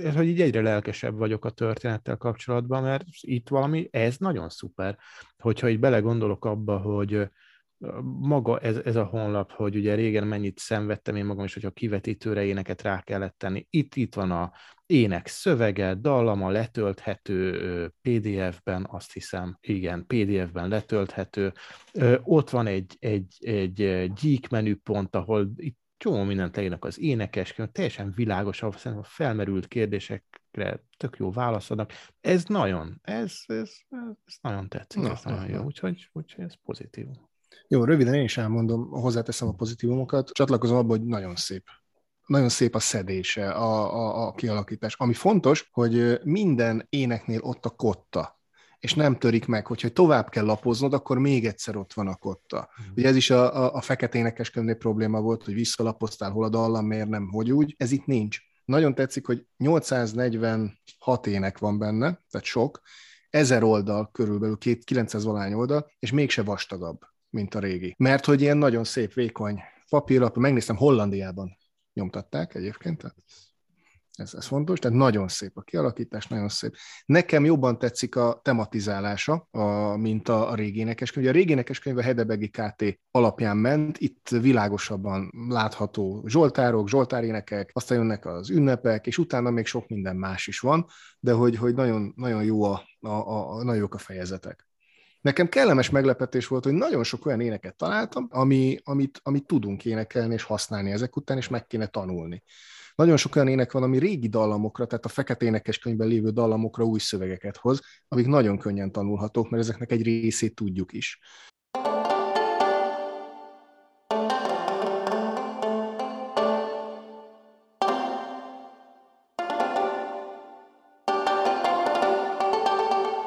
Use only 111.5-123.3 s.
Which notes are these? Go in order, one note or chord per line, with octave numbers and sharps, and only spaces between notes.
C4
A3 D4
F4
D4 G4
F4 A4
D4 G4
A3 D4
C4
G3
F3
G3
A3
G3
G3
A3
C4
A3
C4
A3 D4
G4
C4 F4
F4
D4
C4 F4
D4 G4
D4 G4
D4 G4
C4 F4
C4 F4
D4
F4
D4 G4
G4
A4
G4
A4
G4
A4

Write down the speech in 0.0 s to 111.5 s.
hogy így egyre lelkesebb vagyok a történettel kapcsolatban, mert itt valami, ez nagyon szuper, hogyha így belegondolok abba, hogy maga ez, ez a honlap, hogy ugye régen mennyit szenvedtem én magam is, hogyha kivetítőre éneket rá kellett tenni. Itt, itt van a ének szövege, dallama letölthető PDF-ben, azt hiszem, igen, PDF-ben letölthető. Ott van egy, egy, egy geek menüpont, ahol itt csomó mindent leírnak az énekes, teljesen világos, szerintem a felmerült kérdésekre tök jó válaszadnak. Ez nagyon, ez, ez, ez nagyon tetszik, na, ez nagyon jó, úgyhogy, úgyhogy ez pozitív. Jó, röviden én is elmondom, hozzáteszem a pozitívumokat. Csatlakozom abba, hogy nagyon szép. Nagyon szép a szedése, a, a, a kialakítás. Ami fontos, hogy minden éneknél ott a kotta, és nem törik meg, hogyha tovább kell lapoznod, akkor még egyszer ott van a kotta. Mm. Ugye ez is a, a, a fekete énekeskönyvnél probléma volt, hogy visszalapoztál, hol a dallam, miért nem, hogy úgy. Ez itt nincs. Nagyon tetszik, hogy 846 ének van benne, tehát sok, ezer oldal körülbelül, két, 900 valány oldal, és mégse vastagabb mint a régi. Mert hogy ilyen nagyon szép, vékony papírlap, megnéztem, Hollandiában nyomtatták egyébként, tehát ez, ez fontos, tehát nagyon szép a kialakítás, nagyon szép. Nekem jobban tetszik a tematizálása, a, mint a, a régi énekeskönyv. A régi énekeskönyv a Hedebegi KT alapján ment, itt világosabban látható zsoltárok, zsoltárénekek, aztán jönnek az ünnepek, és utána még sok minden más is van, de hogy, hogy nagyon, nagyon, jó a, a, a, nagyon jók a fejezetek. Nekem kellemes meglepetés volt, hogy nagyon sok olyan éneket találtam, ami, amit, amit tudunk énekelni és használni ezek után, és meg kéne tanulni. Nagyon sok olyan ének van, ami régi dallamokra, tehát a fekete énekes könyvben lévő dallamokra új szövegeket hoz, amik nagyon könnyen tanulhatók, mert ezeknek egy részét tudjuk is.